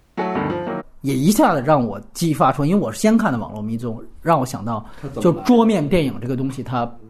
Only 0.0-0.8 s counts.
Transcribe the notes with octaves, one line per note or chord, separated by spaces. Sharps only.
F#3 A3 E4 F#4 A4
D2 G2 B2 D3 D#3
F3
D#3 F#3 A#3 E4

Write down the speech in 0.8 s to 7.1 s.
也一下子让我激发出，因为我是先看的《网络迷踪》，让我想到，就桌面电影这个东西，它